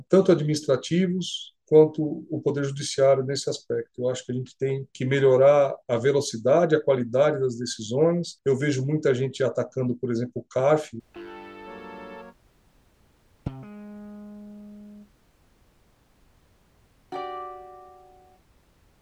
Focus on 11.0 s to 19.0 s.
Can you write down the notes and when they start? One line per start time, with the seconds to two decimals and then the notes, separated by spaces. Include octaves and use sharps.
11.16 G2 F4 A4
11.66 F#3 A#3 C#5
13.46 C3
13.63 G#3
17.12 F#4 G4 D5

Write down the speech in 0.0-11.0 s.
tanto administrativos quanto o Poder Judiciário nesse aspecto. Eu acho que a gente tem que melhorar a velocidade, a qualidade das decisões. Eu vejo muita gente atacando, por exemplo, o CARF.